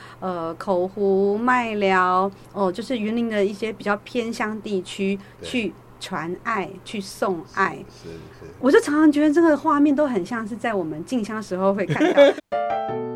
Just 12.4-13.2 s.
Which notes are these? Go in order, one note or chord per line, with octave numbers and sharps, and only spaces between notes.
A3 D5 F5
A3 E5 G5
B2 A4